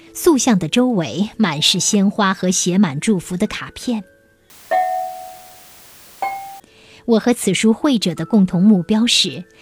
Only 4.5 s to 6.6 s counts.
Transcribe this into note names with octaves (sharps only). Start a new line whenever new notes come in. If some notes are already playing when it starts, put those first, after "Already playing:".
E5 F#5
G5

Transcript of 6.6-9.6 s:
我和此书绘者的共同目标是，